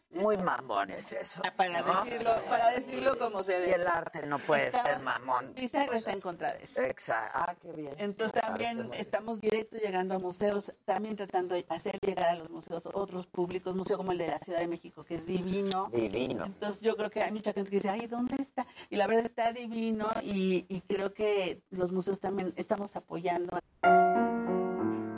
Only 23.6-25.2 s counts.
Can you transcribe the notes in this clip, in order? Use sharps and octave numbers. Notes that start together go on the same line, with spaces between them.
F#3 F5
A#3
F#3
A2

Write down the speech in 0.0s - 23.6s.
Muy mamón es eso. Para ¿no? decirlo, para decirlo como se Y debe. el arte no puede ser mamón. Bisagra está en contra de eso. Exacto. Ah, qué bien. Entonces también estamos directo llegando a museos, también tratando de hacer llegar a los museos otros públicos, museo como el de la Ciudad de México, que es divino. Divino. Entonces yo creo que hay mucha gente que dice, ay, ¿dónde está? Y la verdad está divino y, y creo que los museos también estamos apoyando a